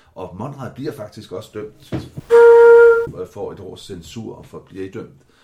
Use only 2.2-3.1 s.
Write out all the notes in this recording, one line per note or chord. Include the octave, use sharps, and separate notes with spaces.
A#4